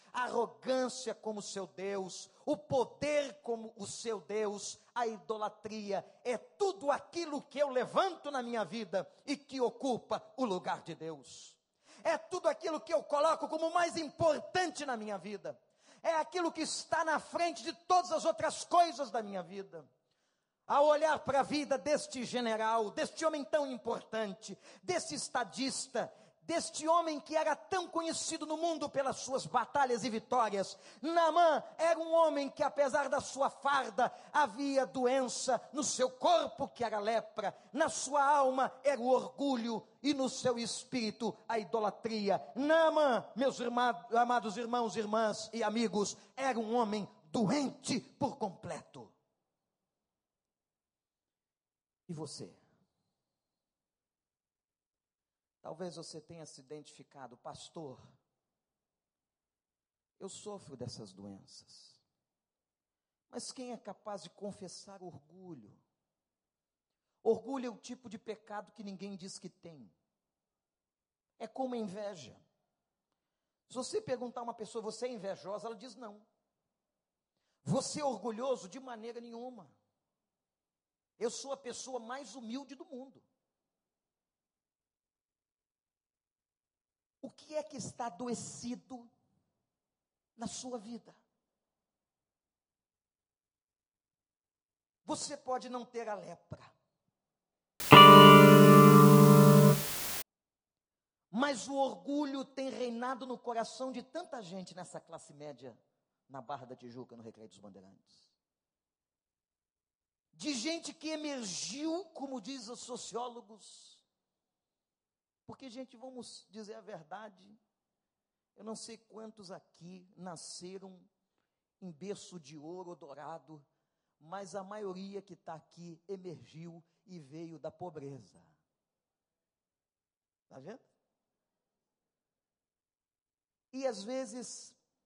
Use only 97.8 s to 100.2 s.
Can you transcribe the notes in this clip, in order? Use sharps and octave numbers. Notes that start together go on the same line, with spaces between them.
D3 G3 G#3 D5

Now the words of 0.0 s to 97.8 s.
a arrogância como seu Deus, o poder como o seu Deus. A idolatria é tudo aquilo que eu levanto na minha vida e que ocupa o lugar de Deus. É tudo aquilo que eu coloco como mais importante na minha vida. É aquilo que está na frente de todas as outras coisas da minha vida ao olhar para a vida deste general, deste homem tão importante, desse estadista, deste homem que era tão conhecido no mundo pelas suas batalhas e vitórias. Naamã era um homem que, apesar da sua farda, havia doença no seu corpo, que era lepra, na sua alma era o orgulho e no seu espírito a idolatria. Naamã, meus amados irmãos, irmãs e amigos, era um homem doente por completo. E você? Talvez você tenha se identificado, pastor. Eu sofro dessas doenças. Mas quem é capaz de confessar orgulho? Orgulho é o tipo de pecado que ninguém diz que tem. É como a inveja. Se você perguntar a uma pessoa, você é invejosa? Ela diz não. Você é orgulhoso? De maneira nenhuma. Eu sou a pessoa mais humilde do mundo. O que é que está adoecido na sua vida? Você pode não ter a lepra,